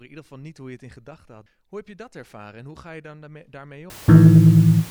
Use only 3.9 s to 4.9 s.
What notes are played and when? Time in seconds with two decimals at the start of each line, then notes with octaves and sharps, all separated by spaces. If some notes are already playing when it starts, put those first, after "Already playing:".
4.08 A2 D#3 E3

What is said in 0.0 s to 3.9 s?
In ieder geval niet hoe je het in gedachten had. Hoe heb je dat ervaren en hoe ga je dan daarmee,